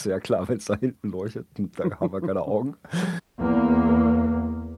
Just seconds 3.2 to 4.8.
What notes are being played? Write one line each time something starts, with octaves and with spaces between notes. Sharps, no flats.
E2 A#3